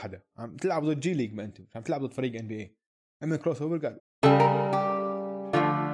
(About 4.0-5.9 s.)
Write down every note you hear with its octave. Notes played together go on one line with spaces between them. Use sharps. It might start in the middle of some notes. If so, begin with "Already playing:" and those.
C#3 G3 A4
A#4
G4
D3 F3 A3 F4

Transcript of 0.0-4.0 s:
حدا. عم تلعب ضد جي ليج ما أنتم. عم تلعب ضد فريق NBA عمل crossover قال